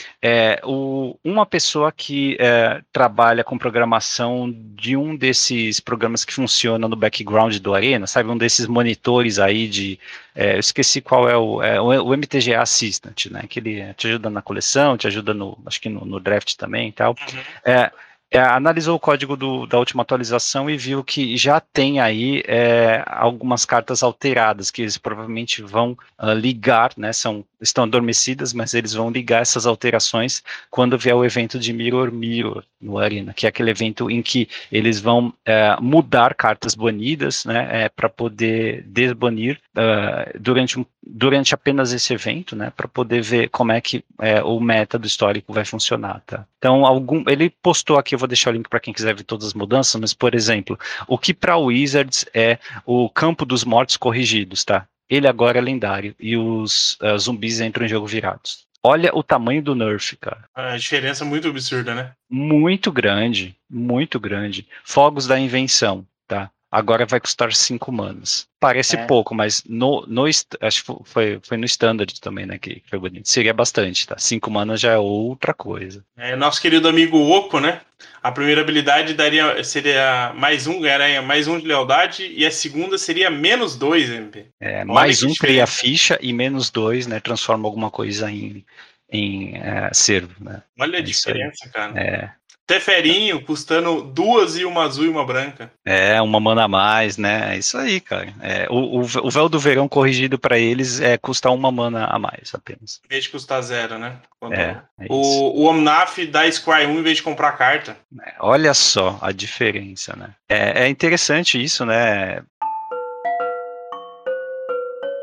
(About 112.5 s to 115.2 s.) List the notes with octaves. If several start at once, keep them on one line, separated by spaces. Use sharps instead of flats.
A5
B4
F5
B4
C#6
C5
B4
C#5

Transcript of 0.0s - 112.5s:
É, o, uma pessoa que é, trabalha com programação de um desses programas que funcionam no background do Arena, sabe? Um desses monitores aí de. É, eu esqueci qual é o, é, o, MTGA Assistant, né? Que ele te ajuda na coleção, te ajuda no. Acho que no, no draft também e tal. Uhum. É, é, analisou o código do, da última atualização e viu que já tem aí é, algumas cartas alteradas que eles provavelmente vão uh, ligar, né? São estão adormecidas, mas eles vão ligar essas alterações quando vier o evento de Mirror Mirror no Arena, que é aquele evento em que eles vão é, mudar cartas banidas, né, é, para poder desbanir uh, durante, um, durante apenas esse evento, né, para poder ver como é que é, o meta do histórico vai funcionar, tá? Então, algum, ele postou aqui, vou deixar o link para quem quiser ver todas as mudanças, mas, por exemplo, o que para Wizards é o campo dos mortos corrigidos, tá? ele agora é lendário e os uh, zumbis entram em jogo virados. Olha o tamanho do nerf, cara. A diferença é muito absurda, né? Muito grande, muito grande. Fogos da invenção? Agora vai custar 5 manas. Parece é. pouco, mas no, no acho que foi, foi no standard também, né? Que foi bonito. Seria bastante, tá? 5 manas já é outra coisa. É, nosso querido amigo Oco, né? A primeira habilidade daria seria mais um, ganharia mais um de lealdade, e a segunda seria menos dois, MP. É, Olha mais um cria ficha e menos dois, né? Transforma alguma coisa em, em é, servo, né? Olha a é diferença, cara. É. Teferinho custando duas e uma azul e uma branca. É, uma mana a mais, né? É isso aí, cara. É, o, o, o véu do verão corrigido para eles é custar uma mana a mais apenas. Em vez de custar zero, né? Quando é, é o, o Omnaf dá Squire 1 em vez de comprar carta. É, olha só a diferença, né? É, é interessante isso, né?